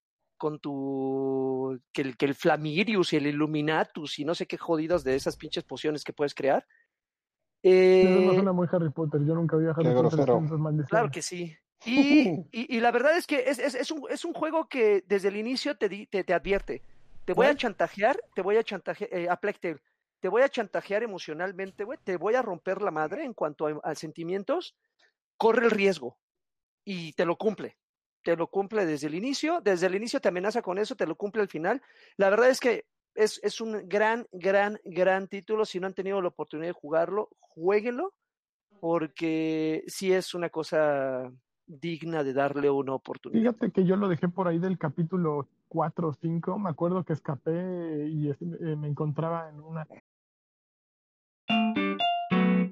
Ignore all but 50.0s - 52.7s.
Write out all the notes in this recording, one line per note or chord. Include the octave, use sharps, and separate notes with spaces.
A3 F5
G3 D4
F5
F#3 A3 B3 F#4